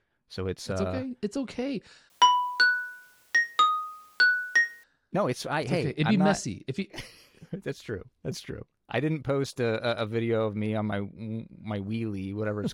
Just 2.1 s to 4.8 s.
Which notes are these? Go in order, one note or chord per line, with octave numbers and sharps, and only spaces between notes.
B5
F#6
A#6
D#6
F#6
A#6